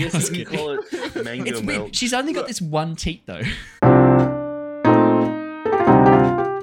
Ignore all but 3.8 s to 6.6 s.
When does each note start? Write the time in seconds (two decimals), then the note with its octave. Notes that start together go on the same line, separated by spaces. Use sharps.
3.83 C2 C3 F3 C4 D4
4.85 A#2 A3 C4 D#4
5.65 A4
5.72 G4
5.80 F4
5.87 D2 C3 G3 C4 D#4
6.06 G4
6.12 F4
6.38 G4